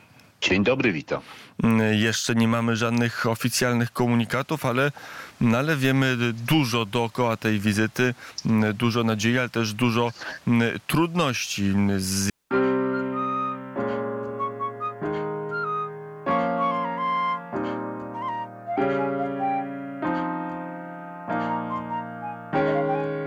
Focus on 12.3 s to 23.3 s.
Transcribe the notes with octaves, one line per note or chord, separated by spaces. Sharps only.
C3 G3 C4 F6
F6
D#6
A#2 G#3 C#4
C#6
C#6
D#6
D#3 G#3 D#4
F6
D#6
F3 A#3 C#4 C#6
C#6
C6
A#5
C6
A#2 G3 C4 D#4
A#5
C6
A#5
F5
C#3 G3 C#4 G5
G#5
F5
G5
F3 C4 D#4
A#2 F3 A#3 D#4
A#5
C6
A#5
G#5
D#3 G#3 C#4 G5
D#5
F5
G5
G#5